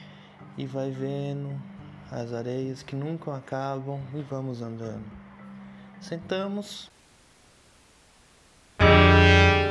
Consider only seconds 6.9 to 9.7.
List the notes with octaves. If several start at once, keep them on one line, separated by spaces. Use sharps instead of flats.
F2 D3 G3 G#3